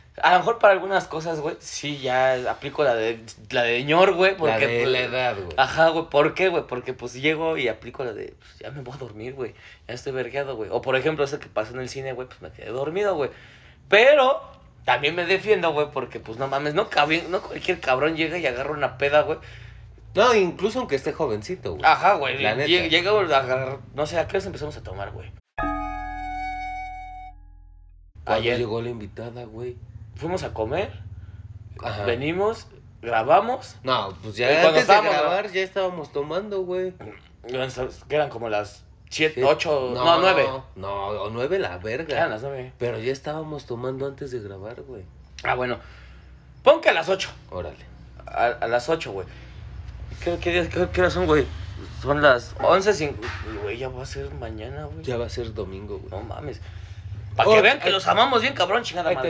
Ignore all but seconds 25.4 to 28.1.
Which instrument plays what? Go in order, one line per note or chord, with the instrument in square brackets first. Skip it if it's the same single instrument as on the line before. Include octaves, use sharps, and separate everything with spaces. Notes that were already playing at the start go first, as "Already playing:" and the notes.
[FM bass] E1 [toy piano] D4 E5 [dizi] F#5 [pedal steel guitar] G#5 D#6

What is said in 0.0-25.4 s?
A lo mejor para algunas cosas, güey, sí, ya aplico la de la de ñor, güey, porque... La de pues, la edad, güey. Ajá, güey, ¿por qué, güey? Porque pues llego y aplico la de, pues ya me voy a dormir, güey, ya estoy vergueado, güey. O por ejemplo, ese que pasó en el cine, güey, pues me quedé dormido, güey. Pero también me defiendo, güey, porque pues no mames, no, cabe- no cualquier cabrón llega y agarra una peda, güey. No, incluso aunque esté jovencito, güey. Ajá, güey, La neta. llega, llega a agarrar, no sé, ¿a qué hora empezamos a tomar, güey?